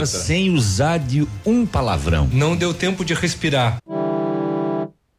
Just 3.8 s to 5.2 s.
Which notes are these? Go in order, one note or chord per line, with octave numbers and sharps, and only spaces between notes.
D3 E3 G3 E4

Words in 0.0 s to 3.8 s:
sem usar de um palavrão. Não deu tempo de respirar.